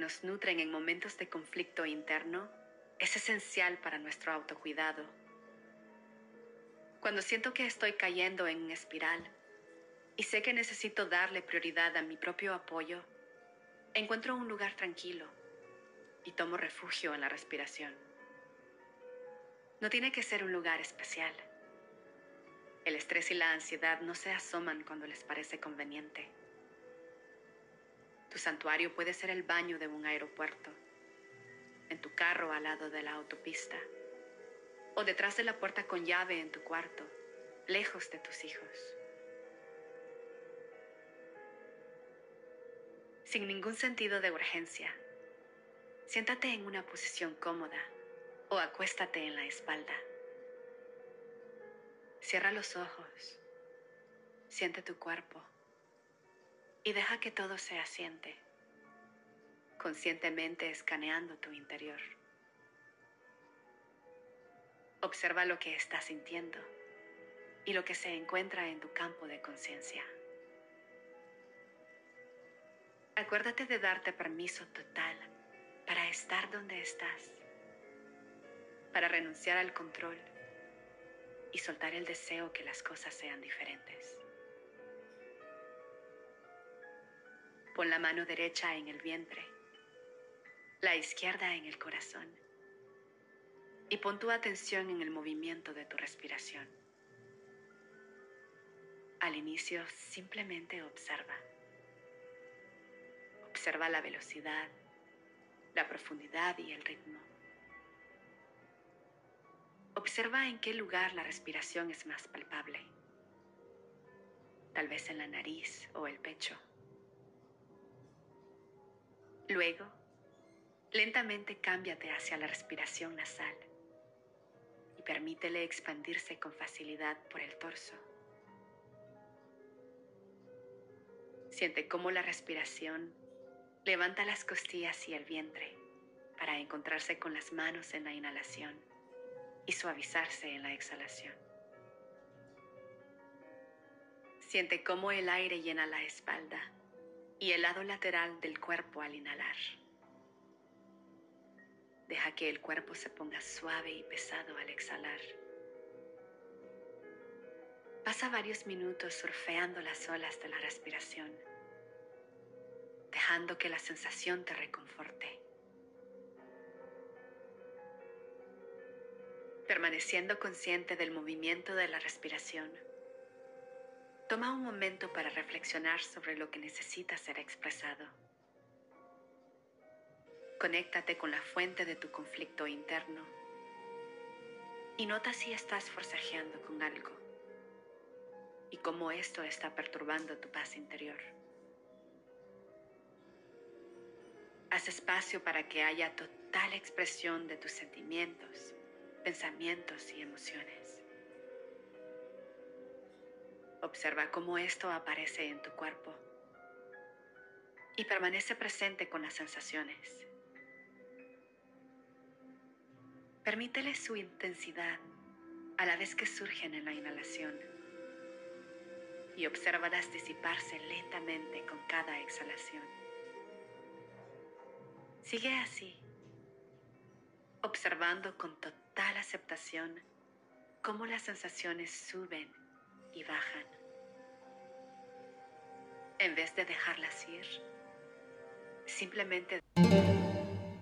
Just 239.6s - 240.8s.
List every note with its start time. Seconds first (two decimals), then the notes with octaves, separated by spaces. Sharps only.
239.76 F3
239.84 A#3
239.91 G3
239.98 G2
240.05 G#2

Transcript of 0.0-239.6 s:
nos nutren en momentos de conflicto interno es esencial para nuestro autocuidado. Cuando siento que estoy cayendo en una espiral y sé que necesito darle prioridad a mi propio apoyo, encuentro un lugar tranquilo y tomo refugio en la respiración. No tiene que ser un lugar especial. El estrés y la ansiedad no se asoman cuando les parece conveniente. Tu santuario puede ser el baño de un aeropuerto, en tu carro al lado de la autopista, o detrás de la puerta con llave en tu cuarto, lejos de tus hijos. Sin ningún sentido de urgencia, siéntate en una posición cómoda o acuéstate en la espalda. Cierra los ojos, siente tu cuerpo y deja que todo se asiente, conscientemente escaneando tu interior. Observa lo que estás sintiendo y lo que se encuentra en tu campo de conciencia. Acuérdate de darte permiso total para estar donde estás, para renunciar al control y soltar el deseo que las cosas sean diferentes. Pon la mano derecha en el vientre, la izquierda en el corazón y pon tu atención en el movimiento de tu respiración. Al inicio simplemente observa. Observa la velocidad, la profundidad y el ritmo. Observa en qué lugar la respiración es más palpable. Tal vez en la nariz o el pecho. Luego, lentamente cámbiate hacia la respiración nasal y permítele expandirse con facilidad por el torso. Siente cómo la respiración levanta las costillas y el vientre para encontrarse con las manos en la inhalación y suavizarse en la exhalación. Siente cómo el aire llena la espalda y el lado lateral del cuerpo al inhalar. Deja que el cuerpo se ponga suave y pesado al exhalar. Pasa varios minutos surfeando las olas de la respiración, dejando que la sensación te reconforte. permaneciendo consciente del movimiento de la respiración. Toma un momento para reflexionar sobre lo que necesita ser expresado. Conéctate con la fuente de tu conflicto interno y nota si estás forcejeando con algo y cómo esto está perturbando tu paz interior. Haz espacio para que haya total expresión de tus sentimientos pensamientos y emociones. Observa cómo esto aparece en tu cuerpo y permanece presente con las sensaciones. Permítele su intensidad a la vez que surgen en la inhalación y obsérvalas disiparse lentamente con cada exhalación. Sigue así, observando con total aceptación cómo las sensaciones suben y bajan. En vez de dejarlas ir, simplemente